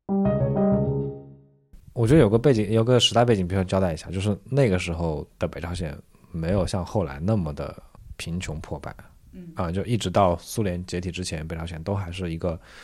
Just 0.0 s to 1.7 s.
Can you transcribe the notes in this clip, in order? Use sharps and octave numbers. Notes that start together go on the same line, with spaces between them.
G3
C#2 D#5
C#2 C#5
G3 D#5
C#2
C#2